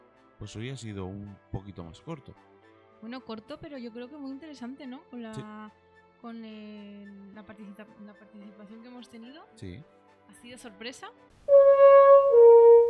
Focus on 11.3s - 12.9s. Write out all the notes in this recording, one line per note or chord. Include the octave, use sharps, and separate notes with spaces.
C#5
A#4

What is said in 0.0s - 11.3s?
Pues hoy ha sido un poquito más corto. Bueno, corto, pero yo creo que muy interesante, ¿no? Con la, con el- la, participa- la participación que hemos tenido. Sí, Ha sido sorpresa,